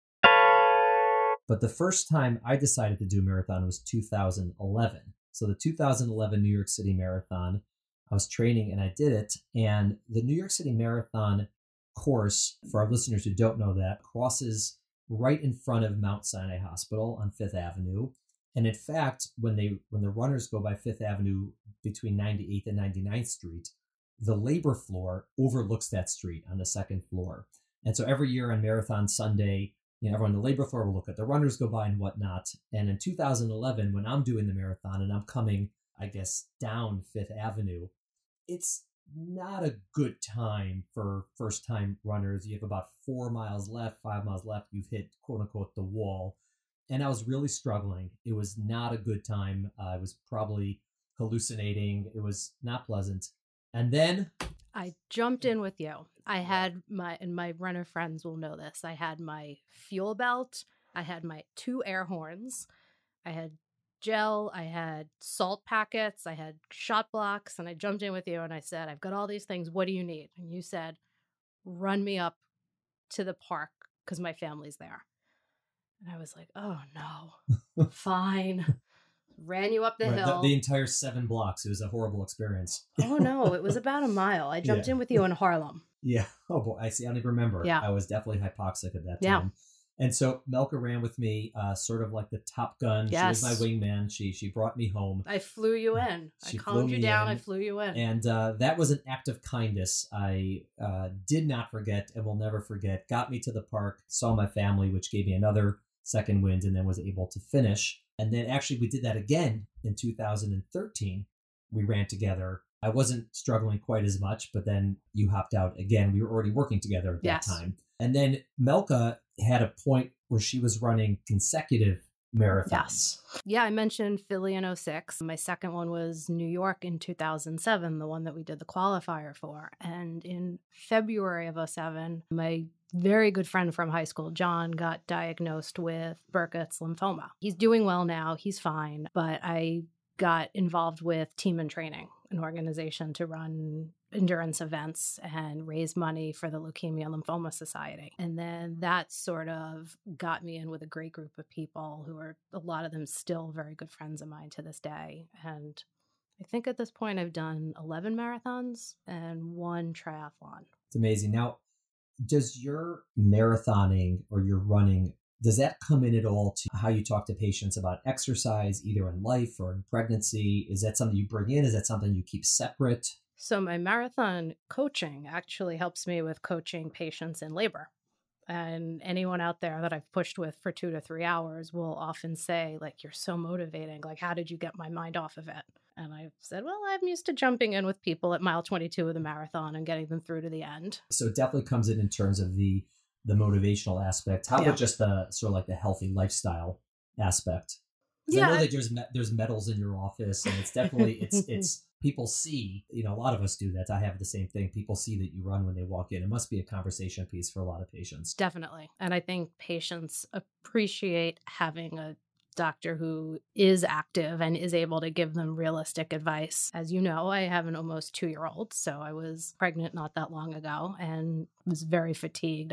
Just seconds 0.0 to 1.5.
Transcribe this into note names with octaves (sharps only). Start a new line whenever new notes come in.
A4 B4 C#5 F5